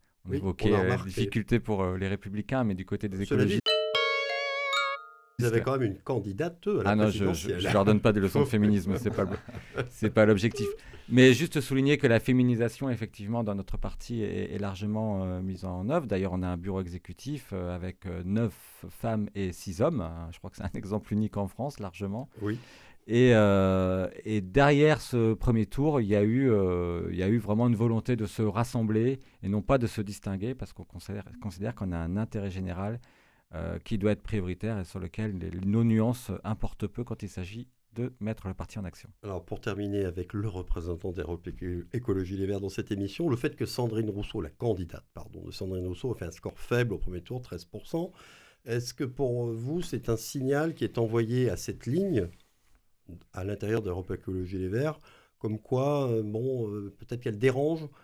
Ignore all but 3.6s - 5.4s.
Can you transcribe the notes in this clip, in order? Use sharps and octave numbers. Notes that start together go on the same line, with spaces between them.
A4 D#5 E7
A#4 C#5
F5
D#6 F6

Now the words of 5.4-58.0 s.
Cela dit, ils avaient quand même une candidate à la Ah non, je ne leur donne pas des leçons de féminisme, pas c'est pas l'objectif. Mais juste souligner que la féminisation, effectivement, dans notre parti est, largement euh, mise en œuvre. D'ailleurs, on a un bureau exécutif avec neuf femmes et six hommes. Je crois que c'est un exemple unique en France, largement. Oui. Euh, et, derrière ce premier tour, il y, a eu, euh, il y a eu vraiment une volonté de se rassembler et non pas de se distinguer parce qu'on considère, considère qu'on a un intérêt général euh, qui doit être prioritaire et sur lequel nos nuances importent peu quand il s'agit de mettre le parti en action. Alors pour terminer avec le représentant d'Europe Écologie Les Verts dans cette émission, le fait que Sandrine Rousseau, la candidate pardon, de Sandrine Rousseau, a fait un score faible au premier tour, 13%, est-ce que pour vous c'est un signal qui est envoyé à cette ligne à l'intérieur d'Europe Écologie Les Verts, comme quoi, euh, bon, euh, peut-être qu'elle dérange